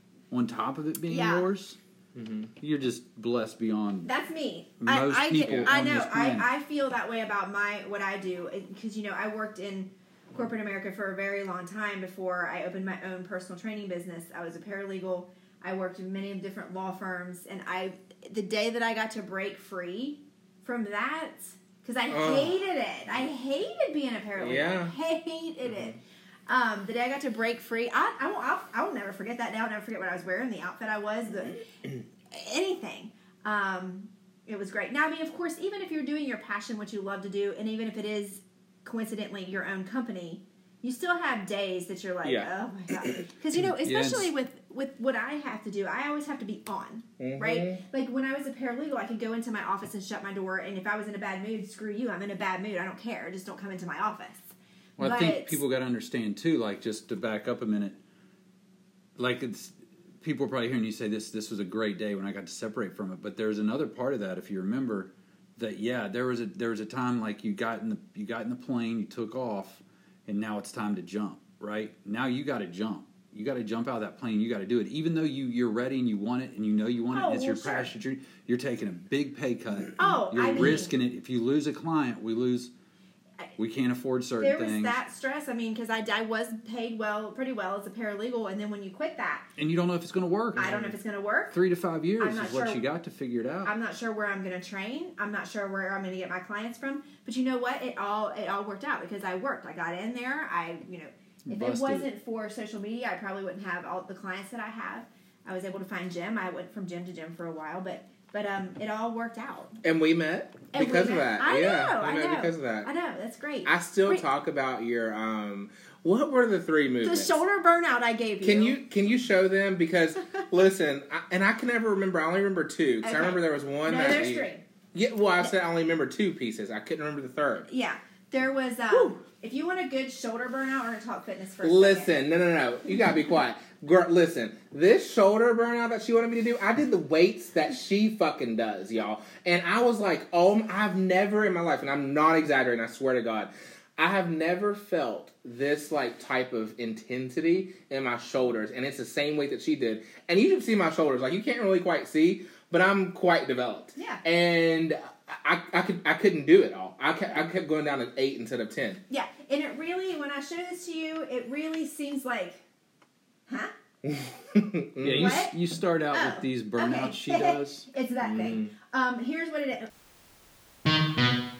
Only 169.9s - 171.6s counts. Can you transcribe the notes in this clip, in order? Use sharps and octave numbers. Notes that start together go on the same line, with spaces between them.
D#3
B2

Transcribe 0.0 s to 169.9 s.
on top of it being Yeah. yours, mm-hmm. you're just blessed beyond. That's me. Most I, I, people get, I on know. this. I, I feel that way about my what I do eh, because you know I worked in corporate America for a very long time before I opened my own personal training business. I was a paralegal. I worked in many different law firms, and I the day that I got to break free from that because I Ugh. hated it. I hated being a paralegal. Yeah. I hated mm-hmm. it. Um, the day I got to break free, I I won't, I'll, I will never forget that day. I'll never forget what I was wearing, the outfit I was, the anything. Um, it was great. Now, I mean, of course, even if you're doing your passion, what you love to do, and even if it is coincidentally your own company, you still have days that you're like, Yeah. oh my god, because you know, especially with with what I have to do, I always have to be on, right? Like when I was a paralegal, I could go into my office and shut my door, and if I was in a bad mood, screw you, I'm in a bad mood. I don't care. Just don't come into my office. Well, I think people got to understand too. Like, just to back up a minute, like it's people are probably hearing you say this. This was a great day when I got to separate from it. But there's another part of that, if you remember, that yeah, there was a there was a time like you got in the you got in the plane, you took off, and now it's time to jump. Right now, you got to jump. You got to jump out of that plane. You got to do it, even though you you're ready and you want it and you know you want it. Oh, and it's your sure. passion. You're, you're taking a big pay cut. Oh, you're I mean- risking it. If you lose a client, we lose. We can't afford certain There was things. that stress. I mean, because I, I was paid well, pretty well as a paralegal, and then when you quit that, and you don't know if it's going to work. I don't know if it's going to work. Three to five years is not what you got to figure it out. I'm not sure where I'm going to train. I'm not sure where I'm going to get my clients from. But you know what? It all it all worked out because I worked. I got in there. I you know, if Busted. it wasn't for social media, I probably wouldn't have all the clients that I have. I was able to find Jim. I went from gym to gym for a while, but but um, it all worked out And we met And because of that. I yeah, know, I know. because of that. I know that's great. I still Wait. talk about your um. What were the three the shoulder burnout I gave you. Can you can you show them because listen, I, and I can never remember. I only remember two because I remember there was one No, that there's you- three. Yeah, well, I said I only remember two pieces. I couldn't remember the third. Yeah, there was. Um, Whew. if you want a good shoulder burnout, we're gonna talk fitness for a second. Listen, no, no, no. You gotta be quiet. Girl, listen. This shoulder burnout that she wanted me to do, I did the weights that she fucking does, y'all. And I was like, oh, I've never in my life, and I'm not exaggerating. I swear to God, I have never felt this like type of intensity in my shoulders, and it's the same weight that she did. And you should see my shoulders. Like you can't really quite see, but I'm quite developed. Yeah. And I, I could, I couldn't do it all. I kept, I kept going down to eight instead of ten. Yeah, and it really, when I show this to you, it really seems like, huh? yeah, you, What? you start out Oh, with these burnouts okay. she does. it's that thing. Mm. Um, here's what it is.